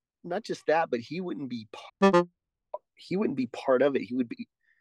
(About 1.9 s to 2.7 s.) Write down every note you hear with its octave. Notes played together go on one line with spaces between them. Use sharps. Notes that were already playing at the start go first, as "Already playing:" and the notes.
G3
F3